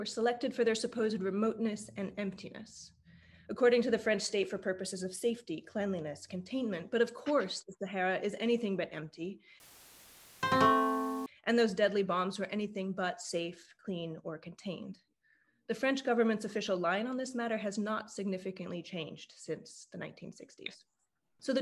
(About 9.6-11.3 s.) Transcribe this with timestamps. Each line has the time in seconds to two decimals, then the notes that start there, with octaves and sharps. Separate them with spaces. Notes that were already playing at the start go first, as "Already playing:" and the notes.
10.43 C5
10.52 C4
10.61 A3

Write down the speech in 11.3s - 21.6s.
and those deadly bombs were anything but safe, clean, or contained. The French government's official line on this matter has not significantly changed since the 1960s. So the